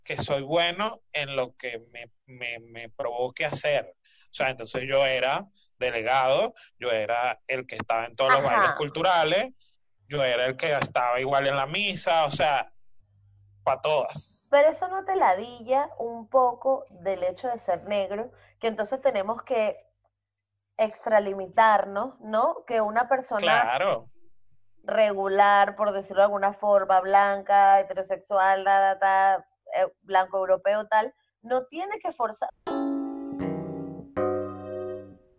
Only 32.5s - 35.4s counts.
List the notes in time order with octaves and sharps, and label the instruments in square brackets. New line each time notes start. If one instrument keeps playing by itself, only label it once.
[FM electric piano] C#4 G4 [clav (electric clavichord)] E4 F4 A4
[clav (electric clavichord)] F#2 D#3 E3
[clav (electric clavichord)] G2 [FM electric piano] F#4 C5 D#5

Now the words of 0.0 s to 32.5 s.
que soy bueno en lo que me, me, me, provoque hacer. O sea, entonces yo era delegado, yo era el que estaba en todos los bailes culturales, yo era el que estaba igual en la misa, o sea, para todas. Pero eso no te ladilla un poco del hecho de ser negro, que entonces tenemos que extralimitarnos, ¿no? Que una persona claro regular, por decirlo de alguna forma, blanca, heterosexual, eh, blanco europeo, tal, no tiene que forzar,